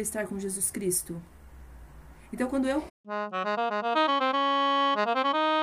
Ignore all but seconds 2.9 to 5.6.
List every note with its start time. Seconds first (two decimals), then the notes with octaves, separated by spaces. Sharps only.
3.07 G#3
3.32 F#3
3.45 G#3
3.57 A#3
3.70 G#3
3.82 A#3
3.95 D#4
4.08 C#4
4.20 C4
4.33 C#4
4.96 G#3
5.06 A#3
5.15 C4
5.24 C#4
5.33 D#4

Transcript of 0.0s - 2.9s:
estar com Jesus Cristo. Então, quando eu